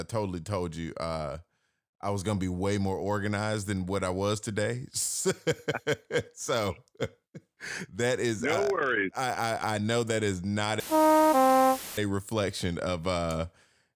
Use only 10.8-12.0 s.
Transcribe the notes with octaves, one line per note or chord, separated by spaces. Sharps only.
D#4
C4